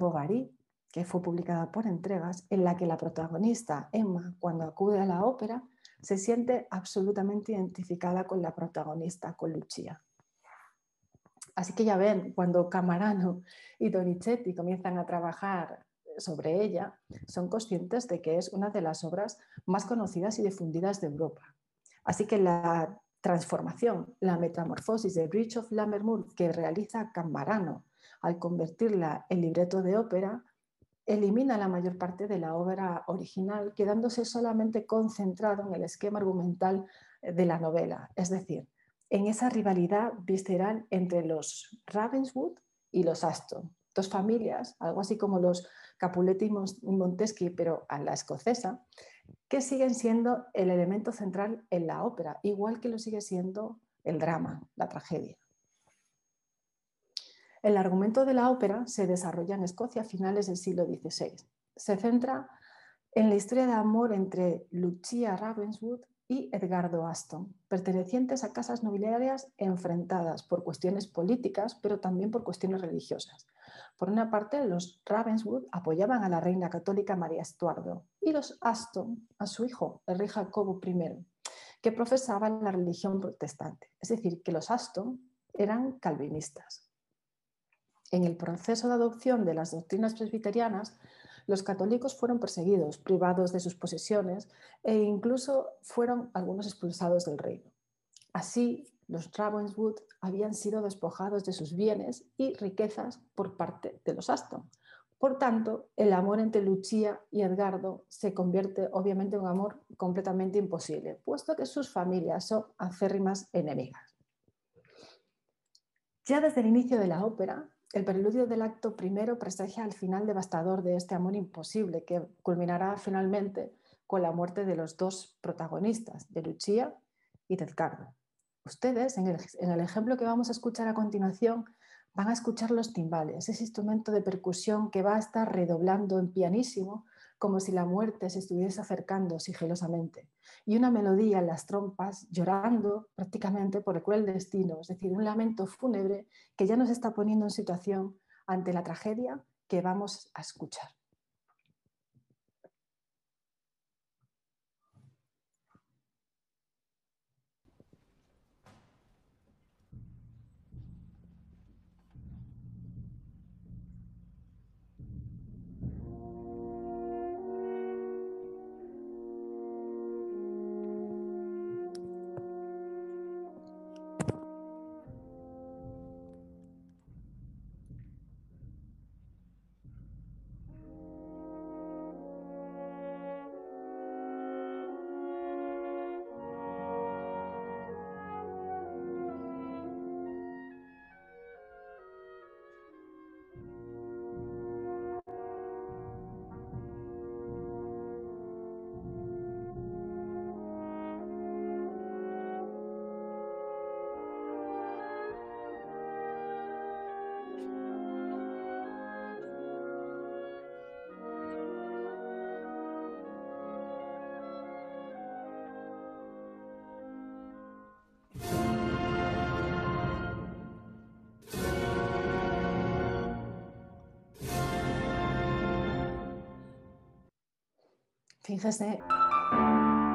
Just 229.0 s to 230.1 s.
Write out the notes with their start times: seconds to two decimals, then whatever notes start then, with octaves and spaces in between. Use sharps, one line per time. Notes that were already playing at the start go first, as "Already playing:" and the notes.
Already playing: F2
229.10 E6
229.31 D6
229.51 D2 D3 A3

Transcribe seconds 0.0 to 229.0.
Bovary, que fue publicada por entregas, en la que la protagonista, Emma, cuando acude a la ópera, se siente absolutamente identificada con la protagonista, con Lucia. Así que ya ven, cuando Camarano y Donizetti comienzan a trabajar sobre ella, son conscientes de que es una de las obras más conocidas y difundidas de Europa. Así que la transformación, la metamorfosis de Bridge of Lammermoor que realiza Camarano al convertirla en libreto de ópera, elimina la mayor parte de la obra original, quedándose solamente concentrado en el esquema argumental de la novela, es decir, en esa rivalidad visceral entre los Ravenswood y los Aston, dos familias, algo así como los Capuletti y Montesquieu, pero a la escocesa, que siguen siendo el elemento central en la ópera, igual que lo sigue siendo el drama, la tragedia. El argumento de la ópera se desarrolla en Escocia a finales del siglo XVI. Se centra en la historia de amor entre Lucia Ravenswood y Edgardo Aston, pertenecientes a casas nobiliarias enfrentadas por cuestiones políticas, pero también por cuestiones religiosas. Por una parte, los Ravenswood apoyaban a la reina católica María Estuardo y los Aston a su hijo, el rey Jacobo I, que profesaba la religión protestante. Es decir, que los Aston eran calvinistas. En el proceso de adopción de las doctrinas presbiterianas, los católicos fueron perseguidos, privados de sus posesiones e incluso fueron algunos expulsados del reino. Así, los Ravenswood habían sido despojados de sus bienes y riquezas por parte de los Aston. Por tanto, el amor entre Lucia y Edgardo se convierte obviamente en un amor completamente imposible, puesto que sus familias son acérrimas enemigas. Ya desde el inicio de la ópera, el preludio del acto primero presagia el final devastador de este amor imposible que culminará finalmente con la muerte de los dos protagonistas, de Lucia y de Edgardo. Ustedes, en el, ejemplo que vamos a escuchar a continuación, van a escuchar los timbales, ese instrumento de percusión que va a estar redoblando en pianísimo como si la muerte se estuviese acercando sigilosamente, y una melodía en las trompas llorando prácticamente por el cruel destino, es decir, un lamento fúnebre que ya nos está poniendo en situación ante la tragedia que vamos a escuchar. Fíjese